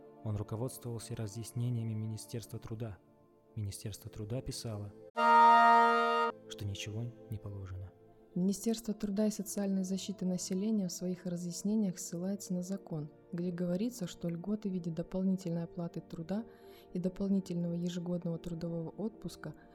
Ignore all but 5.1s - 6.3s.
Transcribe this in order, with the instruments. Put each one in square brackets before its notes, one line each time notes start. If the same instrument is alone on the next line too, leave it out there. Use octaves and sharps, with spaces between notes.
[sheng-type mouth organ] A#3 A#4 D#5 F5 A#5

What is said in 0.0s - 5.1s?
Он руководствовался разъяснениями Министерства труда. Министерство труда писало,